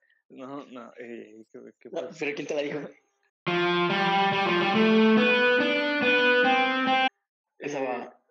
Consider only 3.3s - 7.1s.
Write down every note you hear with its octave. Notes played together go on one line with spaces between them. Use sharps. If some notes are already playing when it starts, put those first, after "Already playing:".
F3
G3
G3
F3
G3
A3
B3
D4
B3
C4
C4